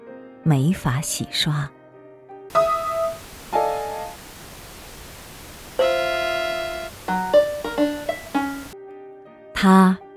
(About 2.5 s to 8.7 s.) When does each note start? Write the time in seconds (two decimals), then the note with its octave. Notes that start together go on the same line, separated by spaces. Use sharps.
2.55 E5 D#6
3.53 A4 D5 D#5 F5 G#5 A5
5.79 F4 C5 E5
7.08 F#3
7.33 D5
7.64 A#4
7.78 D4
8.09 E5
8.34 C#4